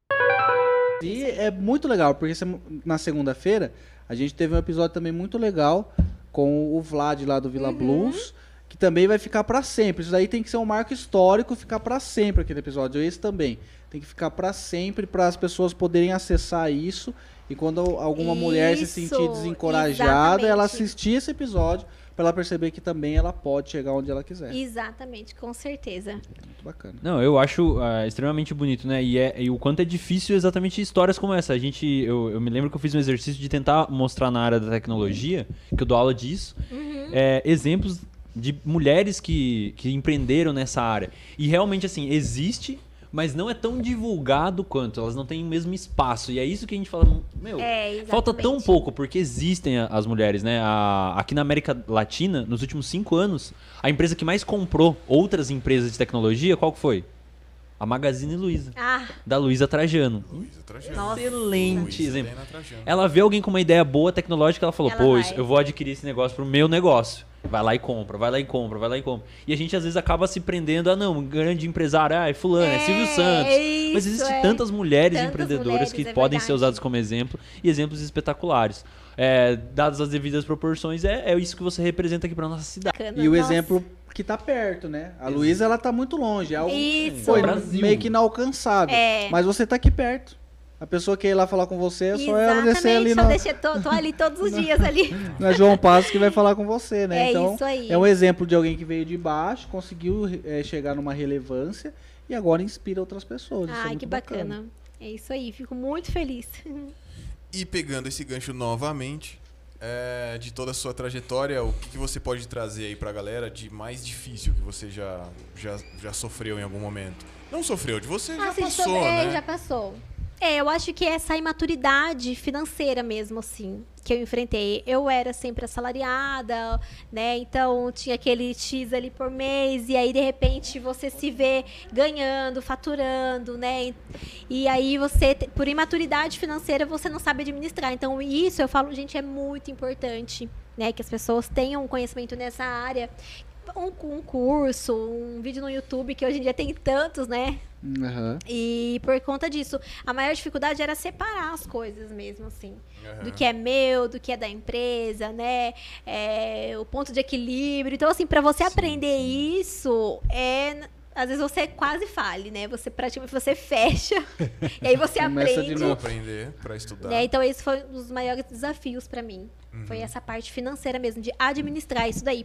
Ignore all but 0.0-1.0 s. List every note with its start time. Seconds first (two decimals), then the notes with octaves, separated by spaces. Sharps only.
0.11 C#5
0.20 B4
0.30 G5
0.39 E6
0.49 B4